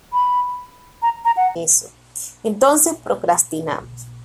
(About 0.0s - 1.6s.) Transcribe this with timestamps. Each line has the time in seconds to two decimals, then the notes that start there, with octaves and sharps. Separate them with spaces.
0.13 B5
1.02 A#5
1.25 A#5
1.37 F#5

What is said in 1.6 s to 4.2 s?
eso. Entonces procrastinamos.